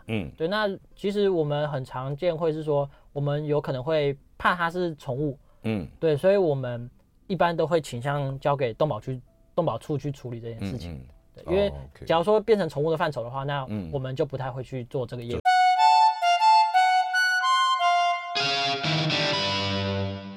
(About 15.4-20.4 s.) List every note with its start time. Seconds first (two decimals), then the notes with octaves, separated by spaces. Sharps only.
15.45 F#5
15.78 A5
16.22 F5
16.39 A5
16.74 F#5
17.13 F#6
17.42 C6
17.79 F5
18.37 G#4 F5
18.84 D#3 E4
19.11 D3 G3
19.33 G2 B5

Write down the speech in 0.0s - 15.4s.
嗯，对。那其实我们很常见会是说，我们有可能会怕它是宠物。嗯，对，所以我们一般都会倾向交给动保区、动保处去处理这件事情。嗯嗯、对，因为假如说变成宠物的范畴的话，那我们就不太会去做这个业务。